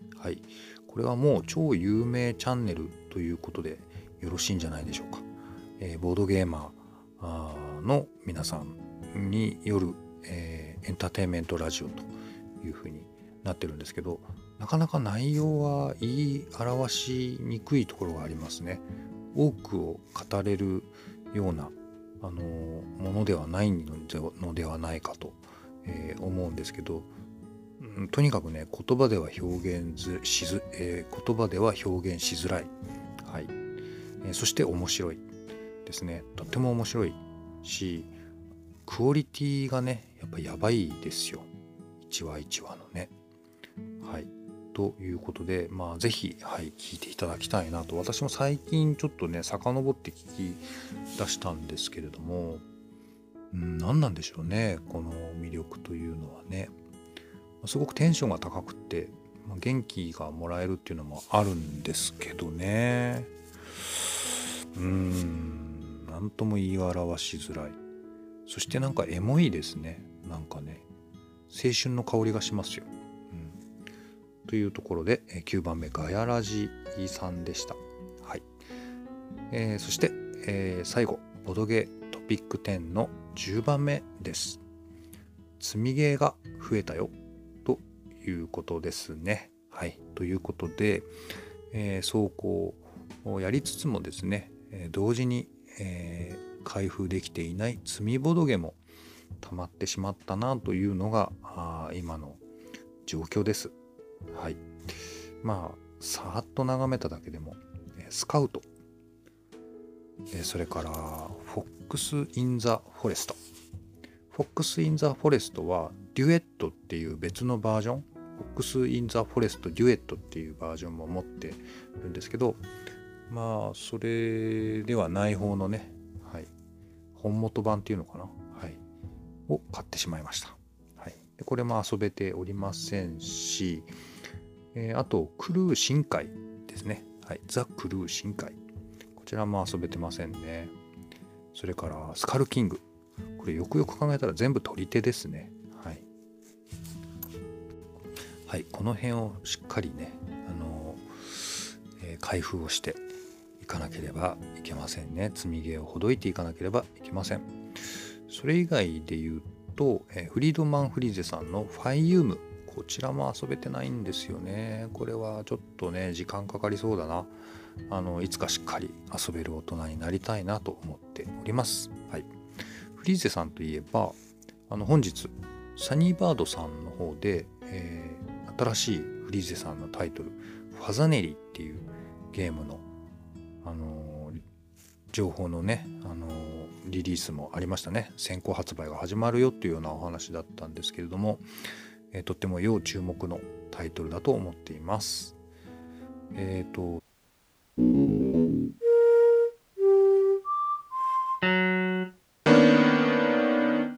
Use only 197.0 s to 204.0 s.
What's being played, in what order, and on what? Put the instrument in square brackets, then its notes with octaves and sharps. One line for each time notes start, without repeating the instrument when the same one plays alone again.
[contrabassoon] B1
C#2
G#1
C2
E2
D#1
[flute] A#4
G4
D6
C6
[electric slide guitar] F#3
[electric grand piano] D#3 A#3 B3 C#4 D4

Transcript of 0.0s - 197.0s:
はい。これはもう超有名チャンネルということでよろしいんじゃないでしょうか。えー、ボードゲーマーの皆さんによる、えー、エンターテインメントラジオというふうになってるんですけどなかなか内容は言い表しにくいところがありますね。多くを語れるようなあのものではないのではないかと、えー、思うんですけど、うん、とにかくね言葉では表現しず、えー、言葉では表現しづらい、はい。えー、そして面白いですね。とっても面白いしクオリティがねやっぱやばいですよ 1話1話のね はい。ということで、まあ、ぜひ、はい、聞いていただきたいなと。私も最近ちょっとね、遡って聞き出したんですけれども、うん、何なんでしょうね、この魅力というのはね。すごくテンションが高くって、元気がもらえるっていうのもあるんですけどね。うーん、何とも言い表しづらい。そしてなんかエモいですね。なんかね、青春の香りがしますよ。うん というところで9番目ガヤラジ さんでした。はい。えー、そして、えー、最後、ボドゲトピック10の10番目です。積みゲーが増えたよということですね。はい。ということで、えー、走行をやりつつもですね、え同時に、えー、開封できていない積みボドゲも溜まってしまったなというのがあ今の状況です。はい。まあ、さーっと眺めただけでも、スカウト、それから、フォックス・イン・ザ・フォレスト。フォックス・イン・ザ・フォレストは、デュエットっていう別のバージョン、 Fox in the Forest Duet っていうバージョンも持って るんですけど、まあ、それではない方のね、本元版っていうのかな、はい、を買ってしまいました。はい、でこれも遊べておりませんし、えー、あと、クルー深海ですね。はい、ザ・クルー深海。こちらも遊べてませんね。それから、スカルキング。これよくよく考えたら全部取り手ですね。はい。はい、この辺をしっかりね、あのー、えー、開封をしていかなければいけませんね。積み毛をほどいていかなければいけません。それ以外で言うと、え、フリードマン・フリーゼさんのファイユームこちらも遊べてないんですよね。これはちょっとね、時間かかりそうだな。あの、いつかしっかり遊べる大人になりたいなと思っております。はい。フリーゼさんといえば、あの、本日、サニーバードさんの方で、えー、新しいフリーゼさんのタイトル、ファザネリっていうゲームの、あの、情報のね、あの、リリースもありましたね。先行発売が始まるよっていうようなお話だったんですけれども、えー、とっても要注目のタイトルだと思っています。えっ、ー、と